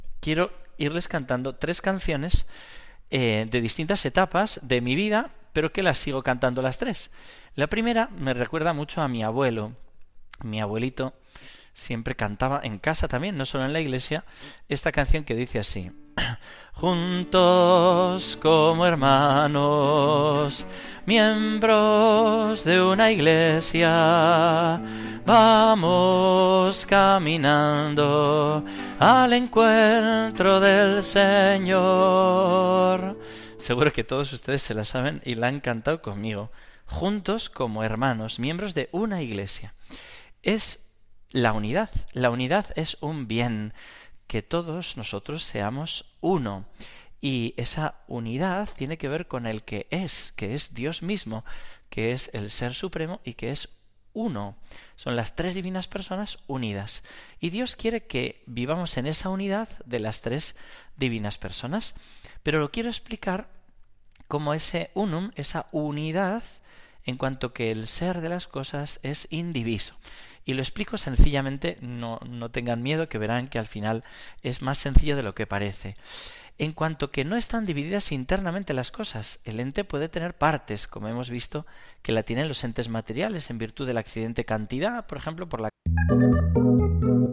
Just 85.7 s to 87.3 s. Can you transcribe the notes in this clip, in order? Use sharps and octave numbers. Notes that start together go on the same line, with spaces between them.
E2
G#5
B2 G#3 B3 D5
D5
E2 D5
B2 G#3 B3 A#4
E2 G#4
B2 G#3 B3 A4